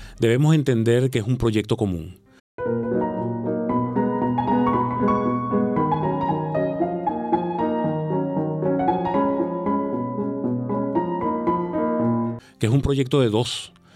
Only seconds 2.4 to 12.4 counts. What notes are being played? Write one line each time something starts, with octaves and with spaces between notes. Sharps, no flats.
B4
A#2 A#4
B4
F#3 A#3 D#4
A#5
A#2
F#3 A#3 D#4
B2 B5
G#3 B3 A#5
B2 A#5
G#5
G#3 B3 A#5
C#6
B2 B5
B5
G#3 B3
C#6
B2
G#3 B3
D#3 B5
G#5
F#3 C#4 A#5
A#5
D#3 G#5
F#3 C#4 D#5
D#5
F3 F5
A#3 D#4 G#5
F3 G#5
A#3 D#4 A#5
D#3
F#3 C#4
D#3
F#3 C#4
F#5
F3 G#5
A#5
G#3 C#4 B5
F3
G#3 C#4 B5
B2
G#3 C#4
B2
G#3 C#4 B5
F3 A#5
A#3 D#4 B5
F3 B5
A#3 D#4
A#2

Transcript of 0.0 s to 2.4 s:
debemos entender que es un proyecto común,